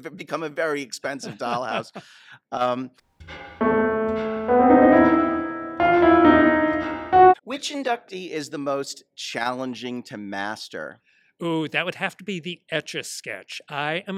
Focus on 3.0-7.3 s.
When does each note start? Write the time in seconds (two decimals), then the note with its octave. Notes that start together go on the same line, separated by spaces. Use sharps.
3.61 A3
4.48 B3
4.59 C4
4.70 D#4
4.82 D#4
4.92 E4
5.80 F4
6.02 E4
6.25 D#4
7.13 F#4